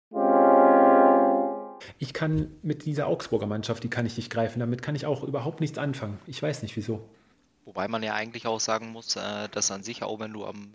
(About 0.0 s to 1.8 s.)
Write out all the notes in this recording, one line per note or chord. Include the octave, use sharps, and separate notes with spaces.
G#3 C4 C#4 F4 G4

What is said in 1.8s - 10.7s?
Ich kann mit dieser Augsburger Mannschaft, die kann ich nicht greifen, damit kann ich auch überhaupt nichts anfangen. Ich weiß nicht wieso. Wobei man ja eigentlich auch sagen muss, äh, dass an sich, auch wenn du am